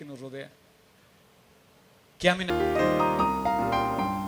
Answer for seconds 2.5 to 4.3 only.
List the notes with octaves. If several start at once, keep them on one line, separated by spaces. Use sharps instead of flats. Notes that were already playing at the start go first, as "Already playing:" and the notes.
Already playing: D#2 F4
G4
D#5
D#3 G3 G4 C5
A#5 D#6
C2 A#5 D#6
F5 A#5
A#2 G3
G5 C6
G2 G5 C6